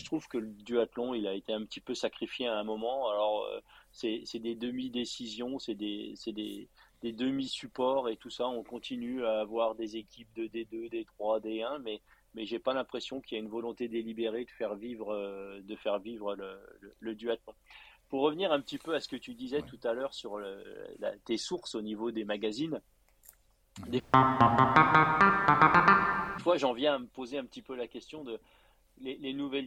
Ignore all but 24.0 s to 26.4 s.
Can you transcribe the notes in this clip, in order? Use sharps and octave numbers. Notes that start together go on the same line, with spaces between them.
C3
A#2
C3
D#3
D#3
G3
D3
D#3
F3
G3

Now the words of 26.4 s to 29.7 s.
fois j'en viens à me poser un petit peu la question de les, nouvelles